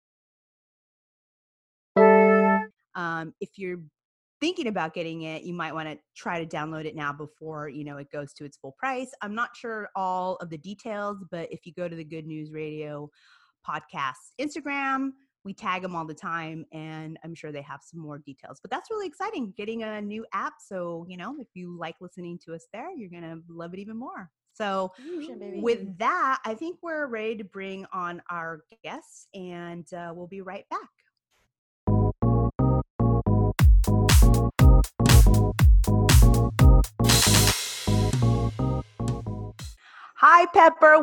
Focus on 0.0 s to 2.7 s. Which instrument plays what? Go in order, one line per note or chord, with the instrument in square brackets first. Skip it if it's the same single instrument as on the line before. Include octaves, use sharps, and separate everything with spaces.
[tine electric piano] G3 E5 [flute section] A4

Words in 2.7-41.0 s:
Um, if you're thinking about getting it, you might want to try to download it now before you know it goes to its full price. I'm not sure all of the details, but if you go to the Good News Radio podcast Instagram, we tag them all the time, and I'm sure they have some more details. But that's really exciting, getting a new app. So you know, if you like listening to us there, you're gonna love it even more. So Shit, with that, I think we're ready to bring on our guests, and uh, we'll be right back. Hi, Pepper.